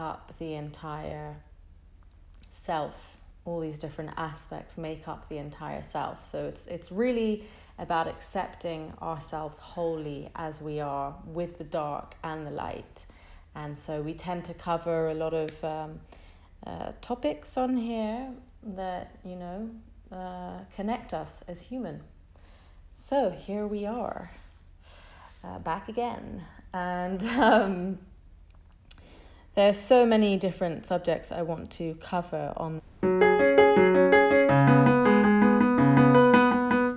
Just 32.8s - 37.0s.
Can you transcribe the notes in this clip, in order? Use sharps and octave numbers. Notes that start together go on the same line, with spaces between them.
F#3
G#4
C#4
G#4
F#3
C#4
G#4
C#4
C#3
B3
B3
G#3
G#3
B3
B3
C#3
B3
B4
B3
B3
B3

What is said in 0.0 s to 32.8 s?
up the entire self all these different aspects make up the entire self. So it's it's really about accepting ourselves wholly as we are with the dark and the light. And so we tend to cover a lot of um, uh, topics on here that, you know, uh, connect us as human. So here we are, uh, back again. And um, are so many different subjects I want to cover on